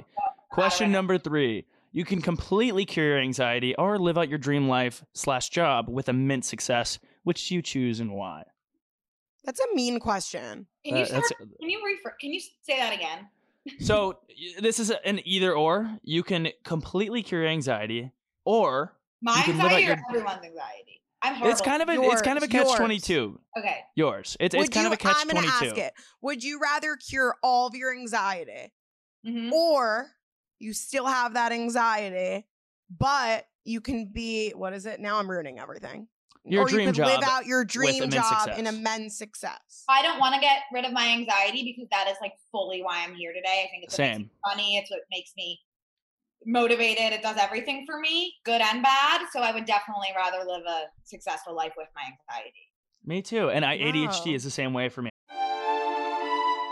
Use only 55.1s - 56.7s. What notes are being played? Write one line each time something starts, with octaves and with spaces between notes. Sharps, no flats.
D4 F4 A4 G5
A5
A5
B5